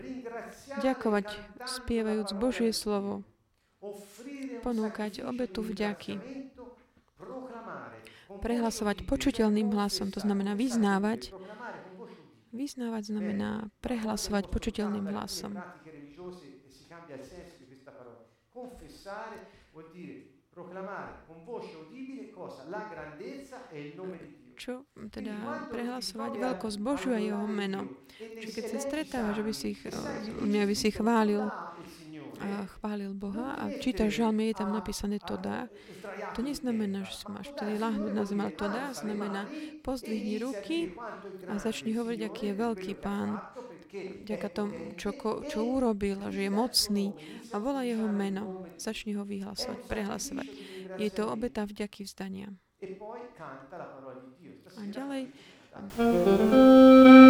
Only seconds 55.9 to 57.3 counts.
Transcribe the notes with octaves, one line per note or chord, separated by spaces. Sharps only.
A#3
F3
G3
A3
C4
C4